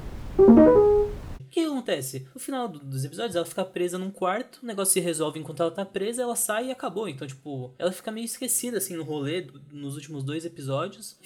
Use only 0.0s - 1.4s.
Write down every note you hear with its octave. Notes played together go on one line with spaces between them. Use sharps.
G4
A#3
D#4
B4
G#4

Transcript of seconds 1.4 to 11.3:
O que acontece? No final do, dos episódios, ela fica presa num quarto, o negócio se resolve enquanto ela tá presa, ela sai e acabou. Então, tipo, ela fica meio esquecida, assim, no rolê, do, nos últimos dois episódios, e